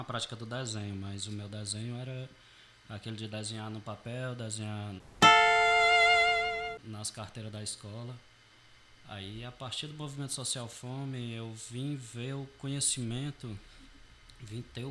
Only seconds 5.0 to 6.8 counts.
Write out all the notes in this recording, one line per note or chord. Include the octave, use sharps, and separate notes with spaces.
A4 F5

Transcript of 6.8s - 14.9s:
nas carteiras da escola. Aí, a partir do movimento social fome, eu vim ver o conhecimento, vim ter o